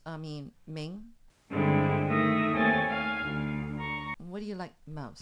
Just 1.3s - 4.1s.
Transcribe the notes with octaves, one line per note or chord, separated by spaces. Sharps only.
G2 D3 G#3 C4 E4
D#3 A3 E5 D#6 A#6
D#2 A3 C4 C#5 G#5 A6
F5 G#5
D2
A#5 C#6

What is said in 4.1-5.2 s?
what do you like most?